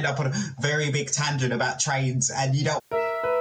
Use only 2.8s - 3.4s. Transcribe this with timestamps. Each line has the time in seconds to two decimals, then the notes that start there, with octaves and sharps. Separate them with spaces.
2.91 A#4 E5
3.23 B4